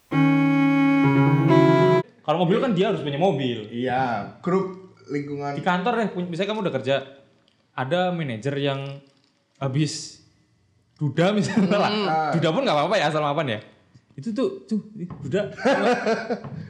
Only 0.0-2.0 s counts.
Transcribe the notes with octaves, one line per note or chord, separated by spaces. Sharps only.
D#3 C#4
C#3
C#3
D#3
E3
F#3 E4
E3
F#3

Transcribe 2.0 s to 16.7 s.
Kalau mobil kan dia harus punya mobil Iya, grup lingkungan di kantor deh misalnya kamu udah kerja ada manajer yang habis duda misalnya lah Ah. duda pun nggak apa-apa ya asal mapan ya itu tuh tuh duda